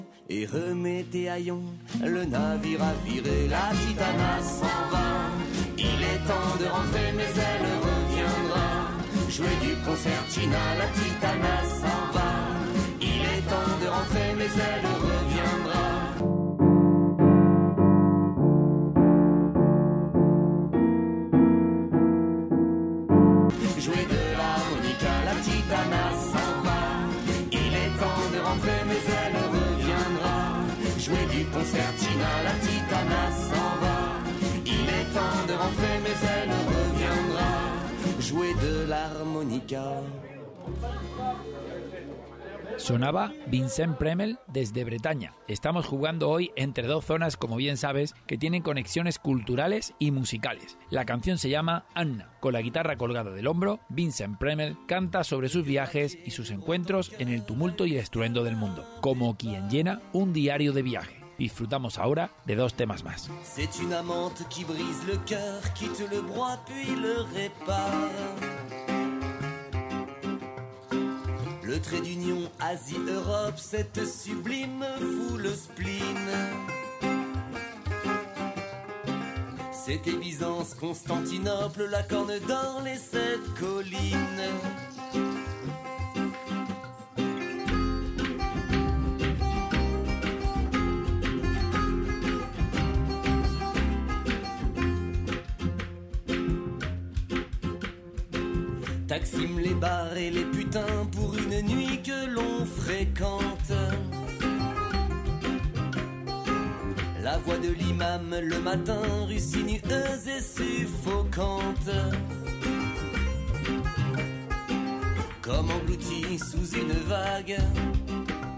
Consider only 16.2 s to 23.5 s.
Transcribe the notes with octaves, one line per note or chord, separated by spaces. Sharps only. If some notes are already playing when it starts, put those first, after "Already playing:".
Already playing: G2 D3 F3
G2 D3 F3
G2 D3 F3
G2 D3 F3
D2 D3 F3
D2 D3 F3
D2 D3 F3
D2 D3 F3
F2 E3 A#3
F2 E3 A#3
F2 E3 A#3
F2 E3 A#3
G2 D3 F3 A3 D4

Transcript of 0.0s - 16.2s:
et remettez haillons. Le navire a viré, la titana s'en va. Il est temps de rentrer, mais elle reviendra. Jouer du concertina, la titana s'en va. Il est temps de rentrer, mais elle reviendra.